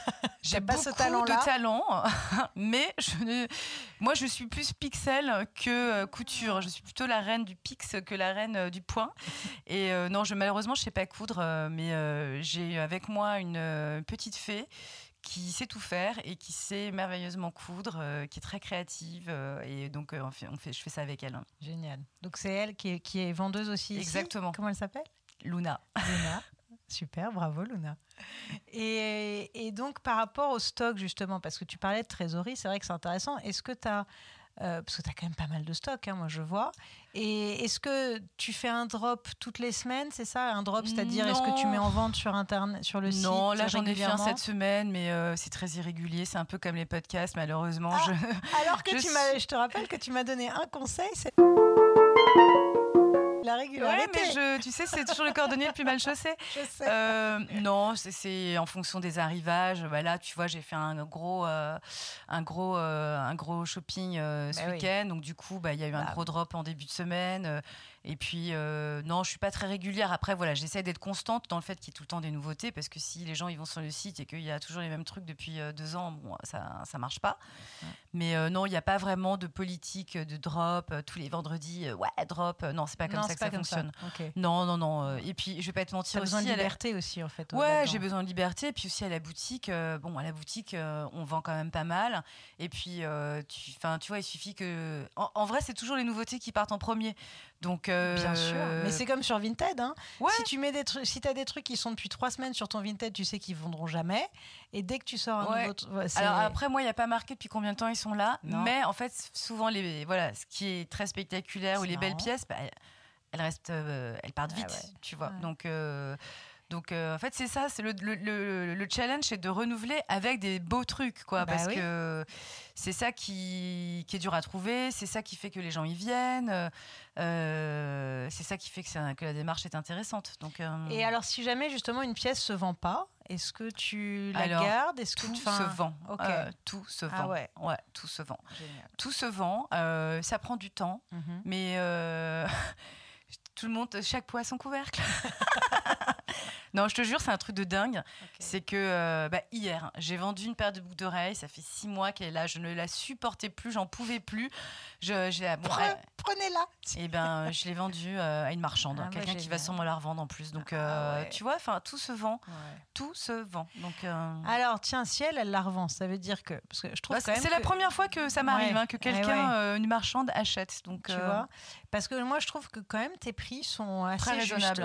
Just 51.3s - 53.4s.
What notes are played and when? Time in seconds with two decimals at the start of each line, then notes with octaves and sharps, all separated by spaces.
51.38 F4
51.57 A4
51.77 A4
51.96 A4
52.16 A#4 C6
52.27 B5
52.35 F4 A#5
52.48 B5
52.55 C#5
52.75 A#4
52.95 F4
53.14 C#5